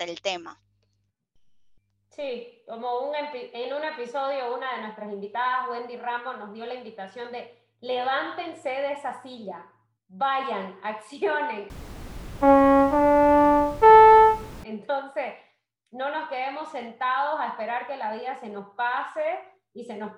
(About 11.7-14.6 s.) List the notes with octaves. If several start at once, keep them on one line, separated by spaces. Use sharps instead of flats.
C#4
D4
A4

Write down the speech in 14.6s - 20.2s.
Entonces, no nos quedemos sentados a esperar que la vida se nos pase y se nos